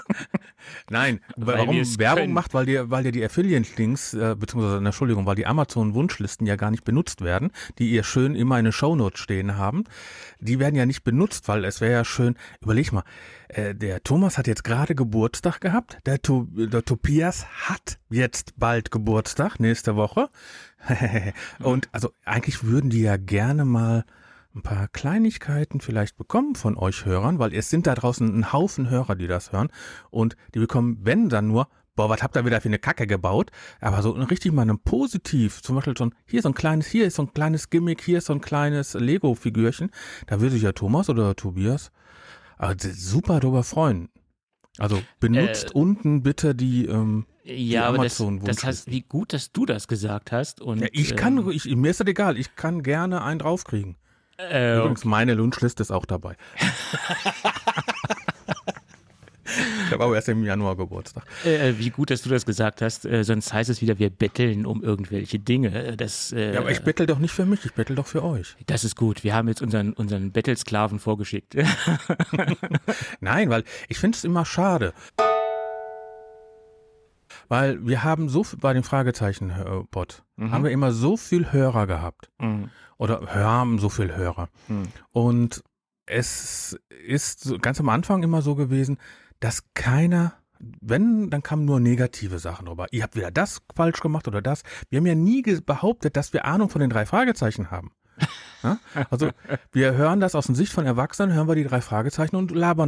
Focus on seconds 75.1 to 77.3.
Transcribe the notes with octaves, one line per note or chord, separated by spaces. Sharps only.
A4 E5 F#5 D#6